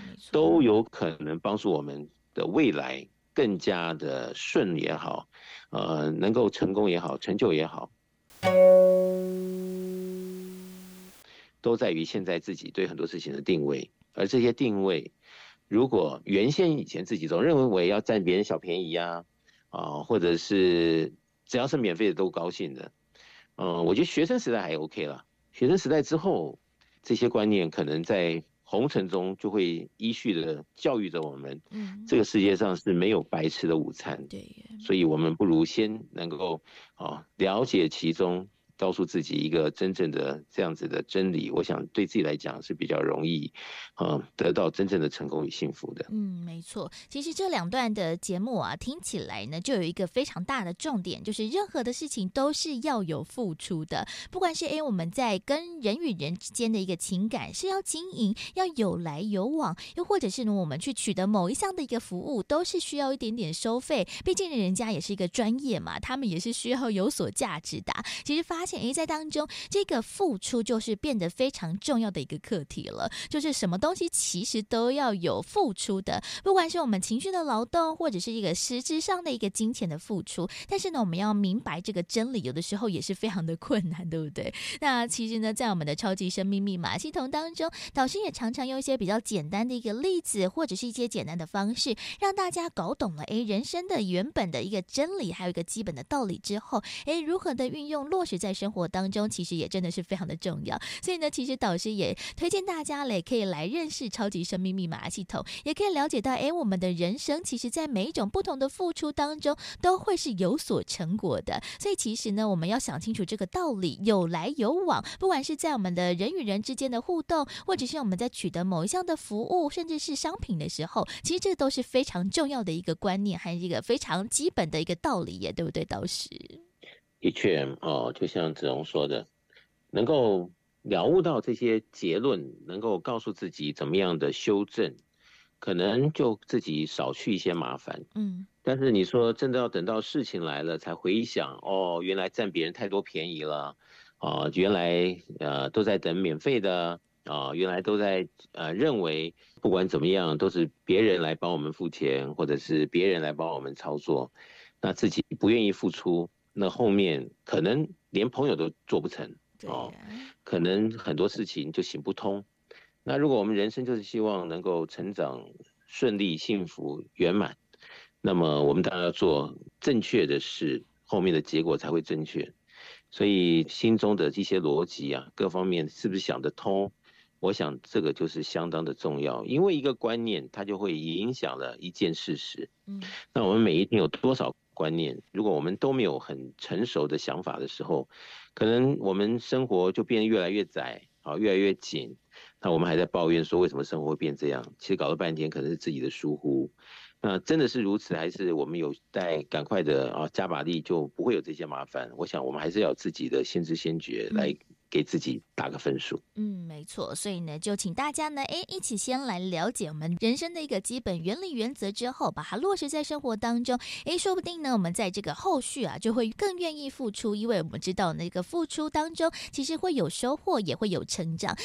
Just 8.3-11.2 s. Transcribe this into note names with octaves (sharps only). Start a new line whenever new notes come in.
F#3 F#4 C#5